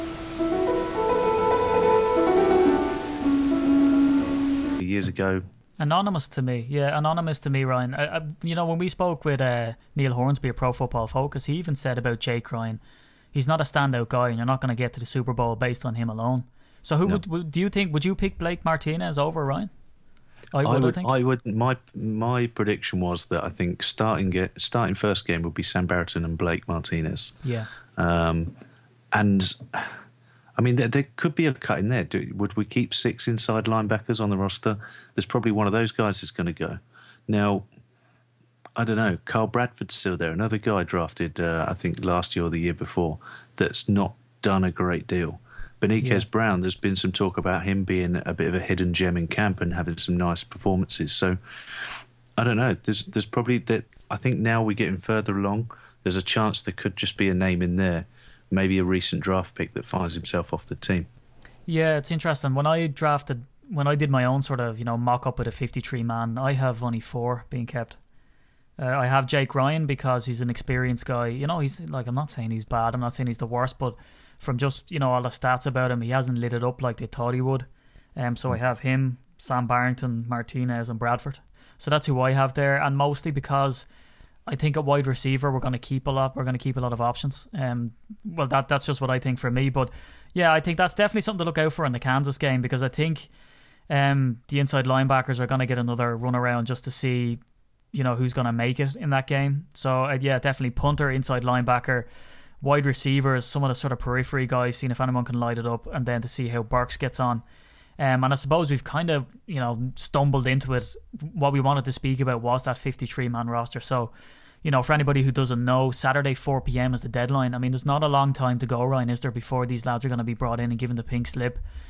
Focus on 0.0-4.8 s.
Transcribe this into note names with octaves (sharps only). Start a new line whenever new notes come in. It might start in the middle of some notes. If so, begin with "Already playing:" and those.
Already playing: E4
E4
F#4
B4
A4
B4
A4
A4
B4
A4
B4
A4
E4
F#4
G4
F#4
D4
C#4
E4
C#4
C#4
C#4
D4
C#4
D4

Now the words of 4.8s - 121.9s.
of years ago. Anonymous to me, yeah, anonymous to me, Ryan. I, I, you know, when we spoke with uh, Neil Hornsby at Pro Football Focus, he even said about Jake Ryan, he's not a standout guy, and you're not going to get to the Super Bowl based on him alone. So, who No. would, would do you think? Would you pick Blake Martinez over Ryan? I would, I I, would, think. I would. My my prediction was that I think starting get, starting first game would be Sam Barrington and Blake Martinez. yeah, Um, and I mean, there, there could be a cut in there. Do, would we keep six inside linebackers on the roster? There's probably one of those guys that's going to go. Now, I don't know. Carl Bradford's still there. Another guy drafted, uh, I think, last year or the year before, that's not done a great deal. Beniquez Yeah. Brown, there's been some talk about him being a bit of a hidden gem in camp and having some nice performances. So, I don't know. There's there's probably that. I think now we're getting further along. There's a chance there could just be a name in there, maybe a recent draft pick that finds himself off the team. Yeah, it's interesting. When I drafted, when I did my own sort of, you know, mock up with a 53 man, I have only four being kept. Uh, I have Jake Ryan because he's an experienced guy. You know, he's like, I'm not saying he's bad, I'm not saying he's the worst, but from just, you know, all the stats about him, he hasn't lit it up like they thought he would. Um, so I have him, Sam Barrington, Martinez, and Bradford. So that's who I have there, and mostly because I think at wide receiver we're going to keep a lot. We're going to keep a lot of options. Um, well, that that's just what I think for me. But yeah, I think that's definitely something to look out for in the Kansas game because I think um, the inside linebackers are going to get another run around just to see, you know, who's going to make it in that game. So uh, yeah, definitely punter, inside linebacker, wide receivers, some of the sort of periphery guys, seeing if anyone can light it up, and then to see how Burks gets on. Um, and I suppose we've kind of, you know, stumbled into it. What we wanted to speak about was that 53 man roster. So, you know, for anybody who doesn't know, Saturday 4 p.m. is the deadline. I mean, there's not a long time to go, Ryan, is there, before these lads are going to be brought in and given the pink slip?